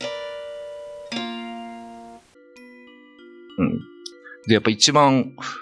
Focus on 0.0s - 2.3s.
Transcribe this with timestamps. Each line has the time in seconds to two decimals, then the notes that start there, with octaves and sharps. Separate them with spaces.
0.01 A#4 B4 D5
1.12 A#3 F4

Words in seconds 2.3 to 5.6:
うん。で、やっぱ一番、